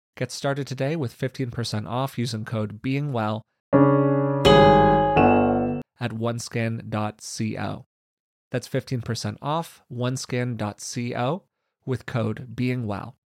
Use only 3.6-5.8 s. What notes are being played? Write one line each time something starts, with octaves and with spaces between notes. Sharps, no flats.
C#3 C#4 D4
G#1 G2 G#4 C#5 F#7
G1 A4 F#5 E7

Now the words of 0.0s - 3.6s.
Get started today with 15% off using code BEINGWELL